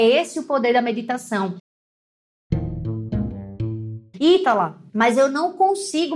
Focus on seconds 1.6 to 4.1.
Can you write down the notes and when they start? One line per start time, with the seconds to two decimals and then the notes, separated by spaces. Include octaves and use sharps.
2.52 D#1 A2 D#3 F3
2.85 A2
3.12 C2 G2 A#2 G#3
3.31 G2
3.60 A2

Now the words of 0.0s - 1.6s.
esse o poder da meditação.